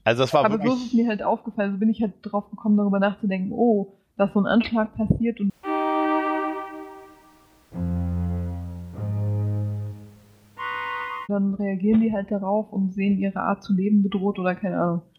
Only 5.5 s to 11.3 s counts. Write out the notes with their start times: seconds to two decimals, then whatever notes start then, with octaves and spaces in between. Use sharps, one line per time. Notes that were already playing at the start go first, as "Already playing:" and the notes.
5.65 D#4 G4
7.72 F2
8.92 G#2
10.59 B4 A#5 C6 C#6 D#6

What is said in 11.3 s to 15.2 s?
dann reagieren die halt darauf und sehen ihre Art zu leben bedroht oder keine Ahnung.